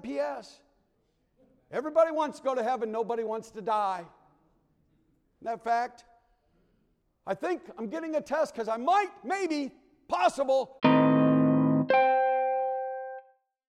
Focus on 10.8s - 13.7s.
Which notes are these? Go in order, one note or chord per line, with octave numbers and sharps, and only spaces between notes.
A2 D#3 C4 B4 D#5 A#5
C5 G5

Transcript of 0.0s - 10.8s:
PS. Everybody wants to go to heaven, nobody wants to die. Isn't that fact? I think I'm getting a test because I might, maybe, possible,